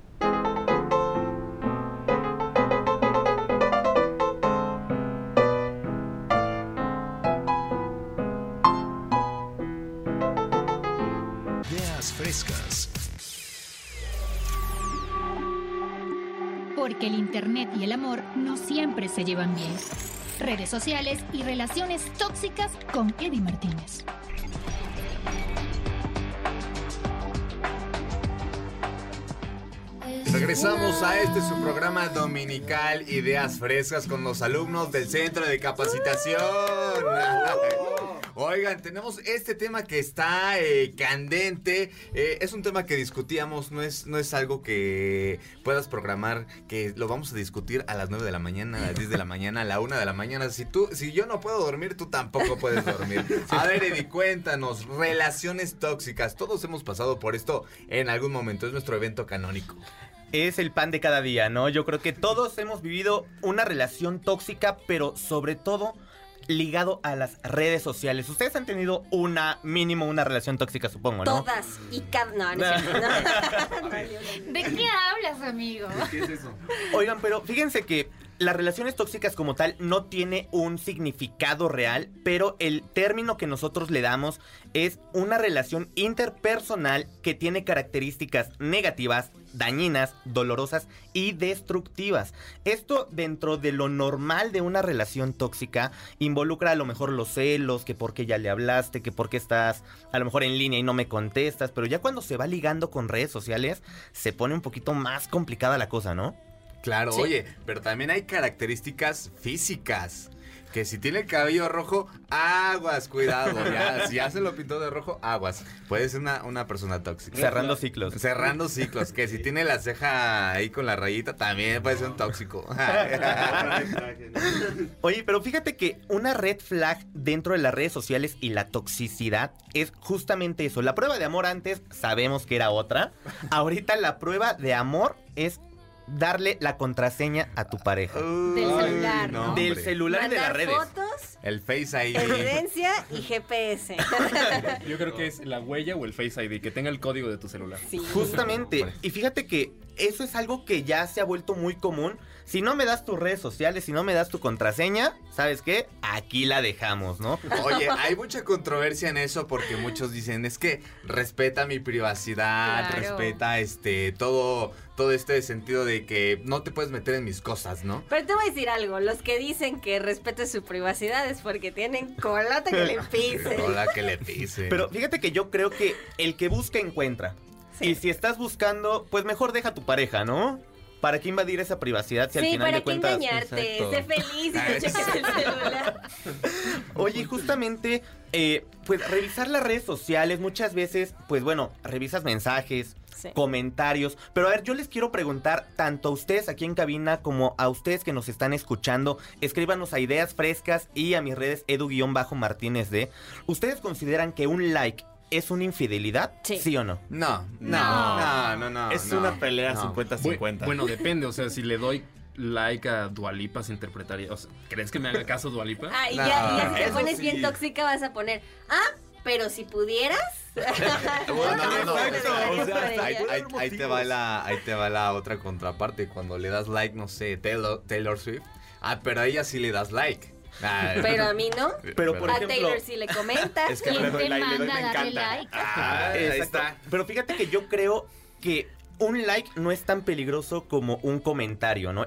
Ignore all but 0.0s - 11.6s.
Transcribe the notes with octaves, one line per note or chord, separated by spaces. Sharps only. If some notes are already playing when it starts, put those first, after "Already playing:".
E3 G#3 C4 G#4
G#4
A4
A4
D3 F3 A3 C4 G#4 B4
A4 C5
A2 F3 A3 C4
B2 A3 C4
D3 A3 C4 G#4 B4
G#4
A4
B2 G#3 C4 G#4 B4
G#4 B4
A4 C5
B2 A3 C4 G#4 B4
A4 C5
G#4 B4
A4
B2 G#3 B3 G#4 B4
B4 D5
D5 F5
C5 E5
E3 B3 B4 D5
A4 C5
D3 G#3 C4 A4 C5
C3 G#3 B3
B2 B3 B4 D5
C3 E3 G#3
A2 E3 A3 D5 F5
D3 G#3 C4
C3 F3 B3 E5 G#5
G#5 B5
A2 F3 B3
C3 G#3 B3
C3 F3 G#3 C4 A5 C6
B2 B3 G#5 B5
E3 B3
C3 E3 G#3
C5 E5
A4
D3 F3 B3 A4
A4
G#4
A2 F3 A3 C4
E3 G#3 C4